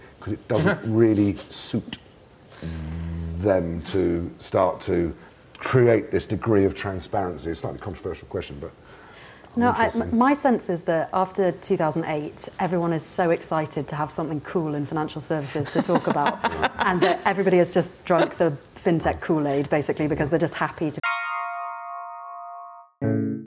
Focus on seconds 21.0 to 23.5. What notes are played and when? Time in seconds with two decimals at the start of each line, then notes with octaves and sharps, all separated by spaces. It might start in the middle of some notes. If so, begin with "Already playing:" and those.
21.03 F5 A#5 C6 C#6 D#6
23.02 A2 C#3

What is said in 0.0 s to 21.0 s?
because it doesn't really suit them to start to create this degree of transparency. It's a slightly controversial question, but. No, I, my sense is that after 2008, everyone is so excited to have something cool in financial services to talk about, and that everybody has just drunk the fintech Kool-Aid, basically, because they're just happy to